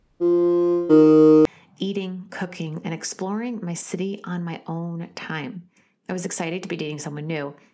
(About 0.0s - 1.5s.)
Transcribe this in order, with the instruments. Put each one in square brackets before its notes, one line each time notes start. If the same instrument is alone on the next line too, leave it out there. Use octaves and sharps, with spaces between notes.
[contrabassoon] F3
D#3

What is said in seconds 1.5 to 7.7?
eating, cooking, and exploring my city on my own time. I was excited to be dating someone new